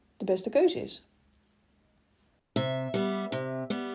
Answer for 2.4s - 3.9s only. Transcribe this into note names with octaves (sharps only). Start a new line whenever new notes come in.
C3 E5
G3 B3
C3
G3 B3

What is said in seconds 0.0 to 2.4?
de beste keuze is?